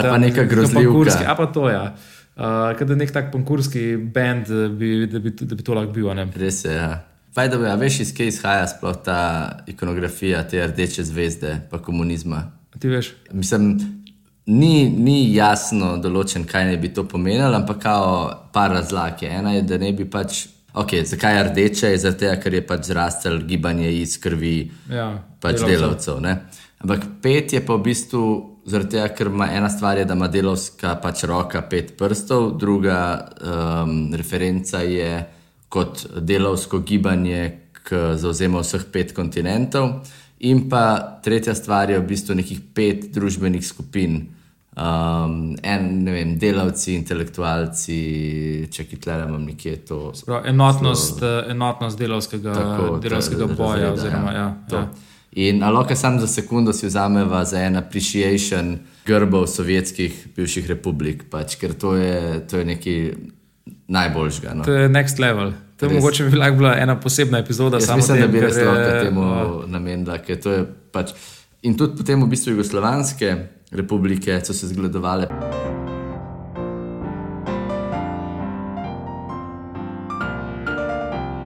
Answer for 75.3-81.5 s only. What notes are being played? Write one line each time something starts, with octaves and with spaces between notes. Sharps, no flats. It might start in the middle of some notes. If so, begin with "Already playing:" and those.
Already playing: D2 C3 A#3
D5
C5
C2 C3 F3 C4
C5
G1 F2 C3
A#1 A#2 F3 A#3 D4 C5
F1 F2 D3 G3
C2 A#2 G3 C5
D5
F2 D3 G3 D4 F5
G1 G2 G3 C4
F5
G1 F2 C3 A#3 G5
A#5
G1 F2 F3 C4 C6
G2 F3 C4
D6
C2 A#2 F3 F6
D2 D3 A#3 D4 F6
D5
F5
F5
C2 C3 F3 G5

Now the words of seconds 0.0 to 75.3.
pa tam, neka neko grozljivka. pankurski- A pa to, ja. Uh, kot da nek tak pankurski bend, eh, bi, da, bi, da bi to lahko bil. Ne? Res je. Ja. Fajn, da veš, iz kje izhaja sploh ta ikonografija, te rdeče zvezde, pa komunizma. Ti veš? Mislim, ni, ni jasno določen, kaj naj bi to pomenilo, ampak kao par razlag je. Ena je, da ne bi pač. Okay, zakaj je rdeče? Zato, ker je pač zrastel gibanje iz krvi Ja, pač delavcev. delavcev. Ampak pet je pa v bistvu zaradi tega, ker ima ena stvar, je, da ima delovska pač roka pet prstov, druga um, referenca je kot delovsko gibanje, ki zauzema vseh pet kontinentov. In pa tretja stvar je v bistvu nekih pet družbenih skupin. Um, en, ne vem, delavci, intelektualci, če kitlere imam nekje to. Prav, enotnost, so, enotnost delovskega, Tako, delovskega ta boja. razreda, Oziroma, ja, to. ja. In aloka sam za sekundo si vzameva za en appreciation grbov sovjetskih bivših republik, pač, ker to je, to je nekaj najboljšega. No. To je next level. To je Res. mogoče bi lahko bila ena posebna epizoda. Jaz mislim, o da tem, bi res ker je, lahko temu uh, namenila, ker to je pač. In tudi potem v bistvu jugoslovanske republike so se zgledovale